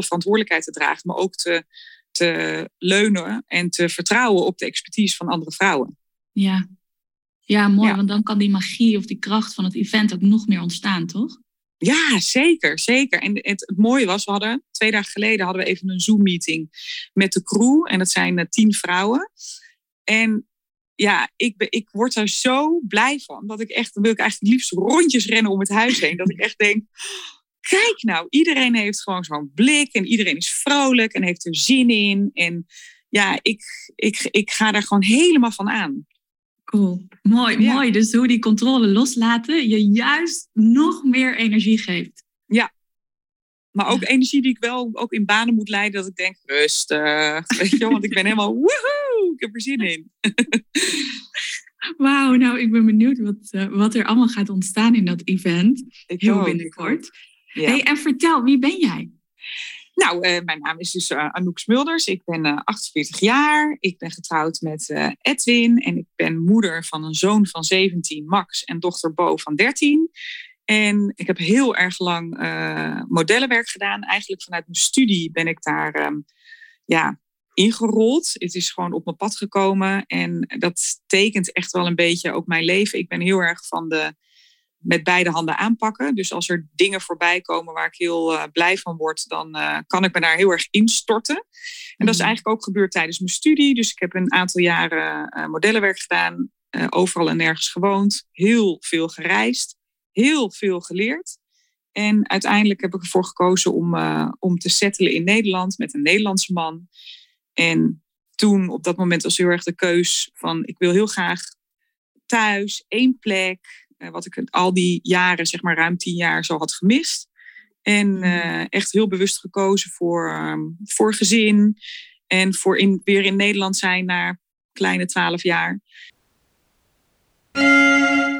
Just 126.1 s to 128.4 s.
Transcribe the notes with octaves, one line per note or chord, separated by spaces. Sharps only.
C#4 F5